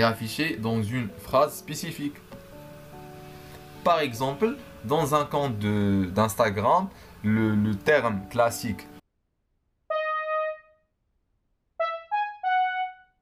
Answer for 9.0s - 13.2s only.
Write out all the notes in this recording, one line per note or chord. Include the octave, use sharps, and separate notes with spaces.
D#5
E5
G#5
F#5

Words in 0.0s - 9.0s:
affiché dans une phrase spécifique. Par exemple, dans un compte d'Instagram, le, terme classique